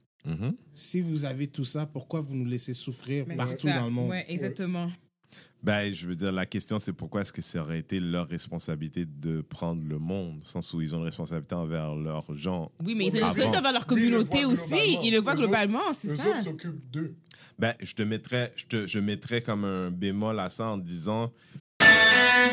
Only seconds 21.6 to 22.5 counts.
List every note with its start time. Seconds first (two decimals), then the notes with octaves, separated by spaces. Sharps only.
21.81 A3 A6
22.11 B3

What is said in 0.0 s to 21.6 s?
Mhm. Si vous avez tout ça, pourquoi vous nous laissez souffrir Mais partout dans le monde? Ouais, exactement. Ben, je veux dire, la question, c'est pourquoi est-ce que ça aurait été leur responsabilité de prendre le monde, au sens où ils ont une responsabilité envers leurs gens. Oui, mais ils ont aussi avant- envers leur communauté aussi. Ils le voient Eux globalement, c'est Eux ça. autres s'occupent d'eux. Ben, je te mettrais, je te, je mettrais comme un bémol à ça en disant,